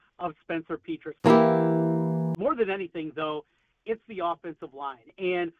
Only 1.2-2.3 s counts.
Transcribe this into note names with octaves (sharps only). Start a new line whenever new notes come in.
E3 A#3 E4 G4